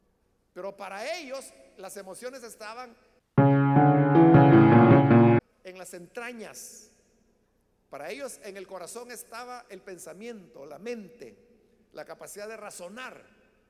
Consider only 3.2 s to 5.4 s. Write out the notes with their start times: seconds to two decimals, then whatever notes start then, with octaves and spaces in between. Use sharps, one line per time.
3.38 C#3
3.76 D3
4.15 E3
4.34 C#3
4.52 A2
4.72 A#2
4.91 C#3
5.11 A#2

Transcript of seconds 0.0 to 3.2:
Pero para ellos las emociones estaban